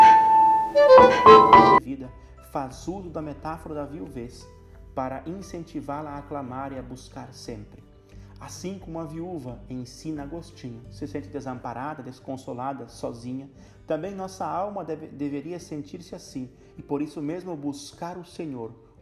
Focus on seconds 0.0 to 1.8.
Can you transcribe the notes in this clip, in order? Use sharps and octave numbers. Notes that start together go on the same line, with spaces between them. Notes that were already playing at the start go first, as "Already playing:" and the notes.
Already playing: A5
D5
C5
B4 B5
A4 C6
G4 B5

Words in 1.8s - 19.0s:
vida, faz uso da metáfora da viuvez para incentivá-la a clamar e a buscar sempre. Assim como a viúva ensina Agostinho, se sente desamparada, desconsolada, sozinha, também nossa alma deve, deveria sentir-se assim e por isso mesmo buscar o Senhor,